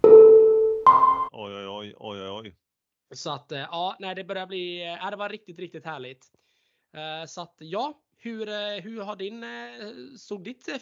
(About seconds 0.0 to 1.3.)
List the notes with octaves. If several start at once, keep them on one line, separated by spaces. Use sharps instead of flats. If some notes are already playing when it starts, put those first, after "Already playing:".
A4
C6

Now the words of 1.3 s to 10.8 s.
Oj, oj, oj, oj, oj. Så att eh, ja, nej, det börjar bli, ja, det var riktigt, riktigt härligt. Eh, så att ja, hur, eh, hur har din, såg ditt